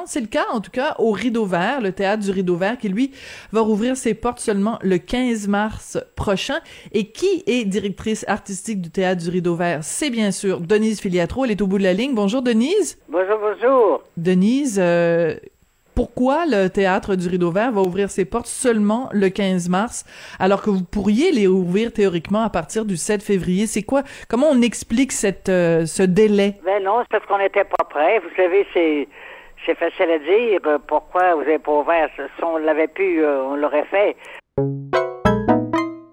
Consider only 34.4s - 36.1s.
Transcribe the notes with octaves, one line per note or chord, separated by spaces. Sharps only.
C#3
F#4 B4 C5 E5 F#5 C#6
B1 G#3 A4 B5 G6 G#6
A#2 B3 D#4 E4
E4 D#5 C6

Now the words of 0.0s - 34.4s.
C'est le cas, en tout cas, au Rideau Vert, le théâtre du Rideau Vert, qui lui va rouvrir ses portes seulement le 15 mars prochain. Et qui est directrice artistique du théâtre du Rideau Vert? C'est bien sûr Denise Filiatro. Elle est au bout de la ligne. Bonjour, Denise. Bonjour, bonjour. Denise, euh, pourquoi le théâtre du Rideau Vert va ouvrir ses portes seulement le 15 mars, alors que vous pourriez les ouvrir théoriquement à partir du 7 février? C'est quoi? Comment on explique euh, ce délai? Ben non, c'est parce qu'on n'était pas prêt. Vous savez, c'est c'est facile à dire. Euh, Pourquoi vous n'avez pas ouvert? Si on l'avait pu, on l'aurait fait.